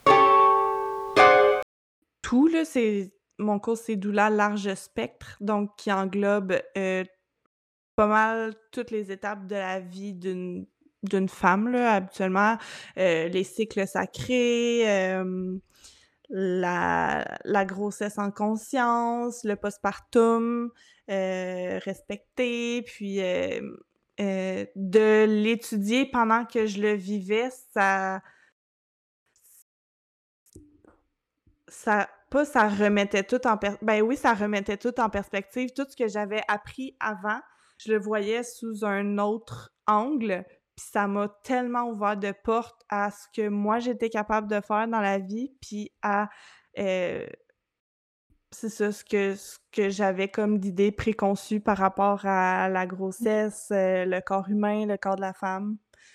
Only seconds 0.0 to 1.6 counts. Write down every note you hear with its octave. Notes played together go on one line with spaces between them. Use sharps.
G4 A4 C#5
G#4 C5 D5 F#5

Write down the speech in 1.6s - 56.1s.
tout, là. C'est, mon cours, c'est doula large spectre, donc qui englobe euh, pas mal toutes les étapes de la vie d'une d'une femme, là, habituellement. Euh, les cycles sacrés, la, grossesse en conscience, le postpartum euh, respecté, puis euh, euh, de l'étudier pendant que je le vivais, ça ça pas ça remettait tout en per ben oui ça remettait tout en perspective tout ce que j'avais appris avant je le voyais sous un autre angle puis ça m'a tellement ouvert de portes à ce que moi j'étais capable de faire dans la vie, puis à euh, c'est ça ce que ce que j'avais comme d'idées préconçues par rapport à la grossesse, euh, le corps humain, le corps de la femme.